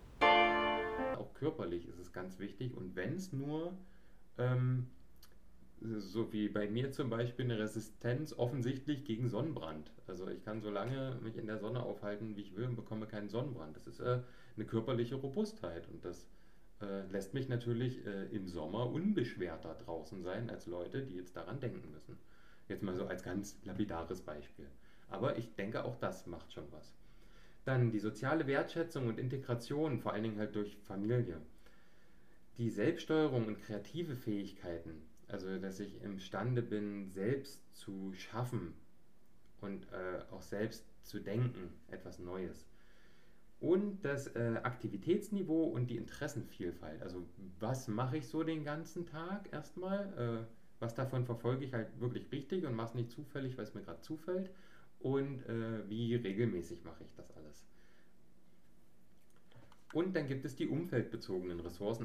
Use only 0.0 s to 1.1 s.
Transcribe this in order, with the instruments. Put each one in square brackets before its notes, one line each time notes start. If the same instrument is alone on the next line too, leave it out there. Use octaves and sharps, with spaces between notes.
[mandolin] A3 F4 D5 A5 [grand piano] D4
[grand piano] C4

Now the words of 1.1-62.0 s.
Auch körperlich ist es ganz wichtig. Und wenn es nur ähm, so wie bei mir zum Beispiel eine Resistenz offensichtlich gegen Sonnenbrand. Also ich kann so lange mich in der Sonne aufhalten, wie ich will und bekomme keinen Sonnenbrand. Das ist äh, eine körperliche Robustheit und das äh, lässt mich natürlich äh, im Sommer unbeschwerter draußen sein als Leute, die jetzt daran denken müssen. Jetzt mal so als ganz lapidares Beispiel. Aber ich denke, auch das macht schon was. Dann die soziale Wertschätzung und Integration, vor allen Dingen halt durch Familie. Die Selbststeuerung und kreative Fähigkeiten, also, dass ich imstande bin, selbst zu schaffen und äh, auch selbst zu denken, etwas Neues. Und das äh, Aktivitätsniveau und die Interessenvielfalt. Also, was mache ich so den ganzen Tag erstmal? Äh, was davon verfolge ich halt wirklich richtig und es nicht zufällig, weil es mir gerade zufällt? Und äh, wie regelmäßig mache ich das alles? Und dann gibt es die umfeldbezogenen Ressourcen.